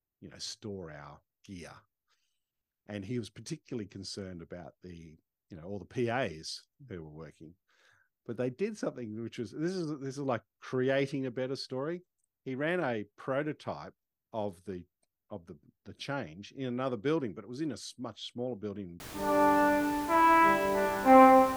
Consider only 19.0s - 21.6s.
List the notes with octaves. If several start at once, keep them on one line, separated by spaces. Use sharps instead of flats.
D3 G3 D4
E4
D3 G3
D4
C4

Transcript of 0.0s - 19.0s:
you know, store our gear. And he was particularly concerned about the, you know, all the PAs who were working. But they did something which was this is this is like creating a better story. He ran a prototype of the of the the change in another building, but it was in a much smaller building,